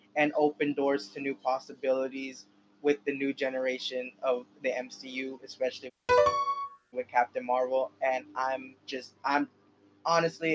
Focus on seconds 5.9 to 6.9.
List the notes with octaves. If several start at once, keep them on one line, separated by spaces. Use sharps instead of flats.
B4
D5
C#6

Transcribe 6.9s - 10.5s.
with Captain Marvel. And I'm just, I'm honestly